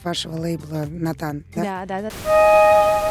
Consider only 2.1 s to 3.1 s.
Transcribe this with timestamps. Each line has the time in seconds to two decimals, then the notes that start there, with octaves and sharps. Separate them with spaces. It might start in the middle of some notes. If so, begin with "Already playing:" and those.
2.28 D#5 G#5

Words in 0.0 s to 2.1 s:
вашего лейбла, Натан. Да, Да, да, да,